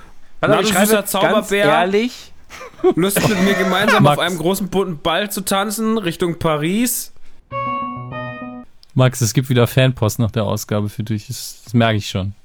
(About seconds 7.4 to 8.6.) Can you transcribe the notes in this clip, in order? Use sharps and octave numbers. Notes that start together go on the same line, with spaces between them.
B2 C#5
B3
B3
B2
B2 D#5
B3
B3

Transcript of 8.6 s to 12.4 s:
Max, es gibt wieder Fanpost nach der Ausgabe für dich. Das, das merke ich schon.